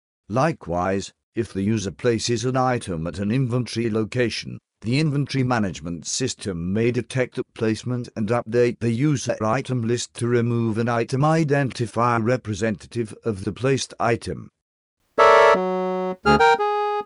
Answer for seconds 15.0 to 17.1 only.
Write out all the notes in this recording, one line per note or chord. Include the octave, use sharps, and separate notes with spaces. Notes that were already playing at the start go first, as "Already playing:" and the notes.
A4 A#4 C#5 D5 E5
F#3
D2 G#4 F6
A#4 G5
G#4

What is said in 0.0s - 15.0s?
Likewise, if the user places an item at an inventory location, the inventory management system may detect the placement and update the user item list to remove an item identifier representative of the placed item.